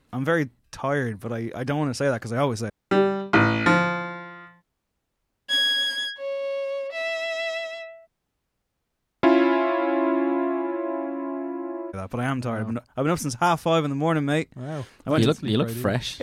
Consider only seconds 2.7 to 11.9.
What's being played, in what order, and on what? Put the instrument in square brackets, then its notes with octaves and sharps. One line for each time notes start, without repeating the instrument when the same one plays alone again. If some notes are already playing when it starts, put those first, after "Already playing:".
[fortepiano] G3
A1
F3
[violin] G#6
C#5
E5
[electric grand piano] C#4 E4 F4 C#5